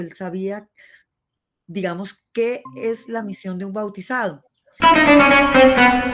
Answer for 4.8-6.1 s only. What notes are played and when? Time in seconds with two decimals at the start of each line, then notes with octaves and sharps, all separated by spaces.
4.83 E4
4.96 D#4
5.07 D4
5.19 C#4
5.31 C#4
5.55 C4
5.78 B3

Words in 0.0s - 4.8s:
Él sabía, digamos, qué es la misión de un bautizado.